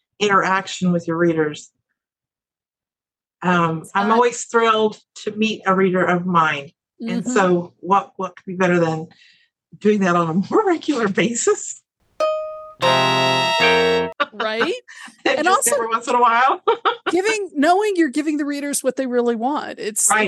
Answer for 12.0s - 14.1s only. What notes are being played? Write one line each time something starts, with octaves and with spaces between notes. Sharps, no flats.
D#5
C3 F3 G#3 C4 G4 C5 E5 A#5
F2 C#3 A#4 C#5 G5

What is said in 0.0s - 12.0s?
interaction with your readers? Um, I'm always thrilled to meet a reader of mine, and Mhm. so what what could be better than doing that on a more regular basis?